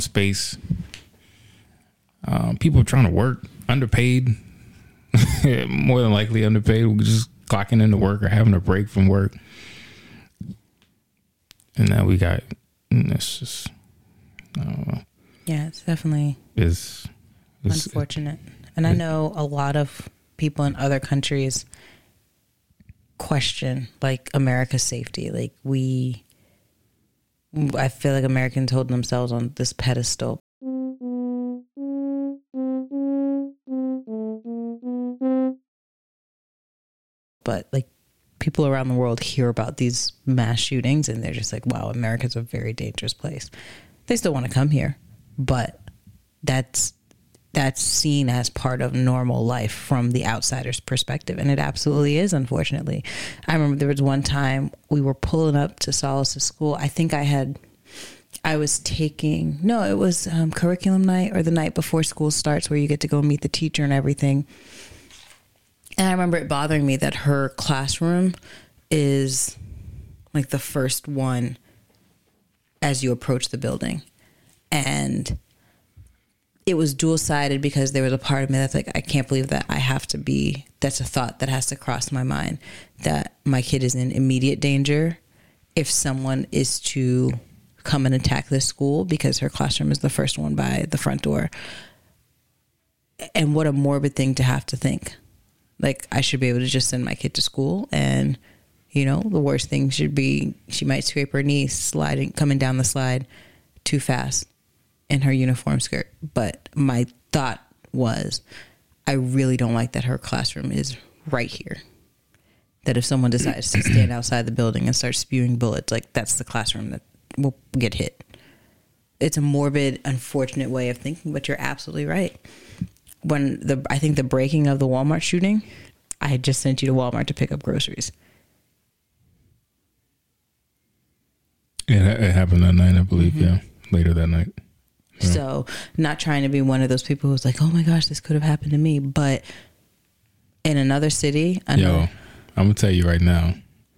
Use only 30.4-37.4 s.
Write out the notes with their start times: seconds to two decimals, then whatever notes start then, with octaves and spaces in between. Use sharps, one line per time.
30.63 C4
31.02 B3
31.78 C#4
32.54 C4
32.92 C#4
33.69 C4
34.07 A3
34.46 A#3
34.83 B3
35.21 C4